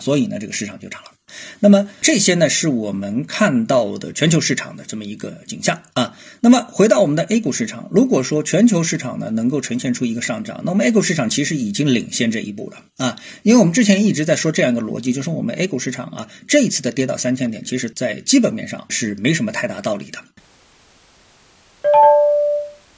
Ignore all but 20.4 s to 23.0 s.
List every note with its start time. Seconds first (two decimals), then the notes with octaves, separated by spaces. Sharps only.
21.84 D5
21.94 A5
22.03 D5